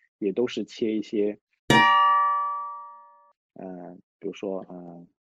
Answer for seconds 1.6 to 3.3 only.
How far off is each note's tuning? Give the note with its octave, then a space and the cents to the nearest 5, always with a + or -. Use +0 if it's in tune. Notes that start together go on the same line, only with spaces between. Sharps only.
D5 -25 G5 +0 A#5 +20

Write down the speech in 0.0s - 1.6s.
也都是切一些